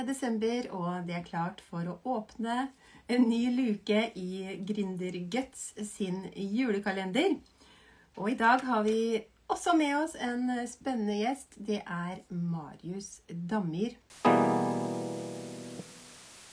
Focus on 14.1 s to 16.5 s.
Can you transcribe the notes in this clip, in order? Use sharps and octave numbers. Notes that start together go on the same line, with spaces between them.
B2 E3 G3 A#3 B3 G#4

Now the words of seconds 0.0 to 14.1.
desember, og det er klart for å åpne en ny luke i Gründerguts sin julekalender. Og i dag har vi også med oss en spennende gjest. Det er Marius Dammir.